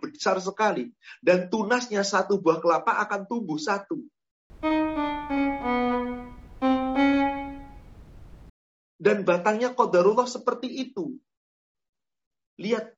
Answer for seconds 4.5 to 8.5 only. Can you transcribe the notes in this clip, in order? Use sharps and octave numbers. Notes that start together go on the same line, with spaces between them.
D#4
D4
C#4
B3
C4
C#4